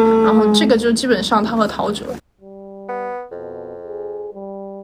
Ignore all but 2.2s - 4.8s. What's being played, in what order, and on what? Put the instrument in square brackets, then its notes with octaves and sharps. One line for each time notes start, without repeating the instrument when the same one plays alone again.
[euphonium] G3
[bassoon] B3
[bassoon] F2 [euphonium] B2
[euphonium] G#4
G3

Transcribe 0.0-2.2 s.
然后这个就基本上他和陶喆